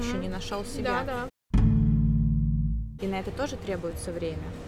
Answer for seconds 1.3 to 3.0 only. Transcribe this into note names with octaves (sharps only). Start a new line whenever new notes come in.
A1 D3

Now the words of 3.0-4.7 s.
и на это тоже требуется время.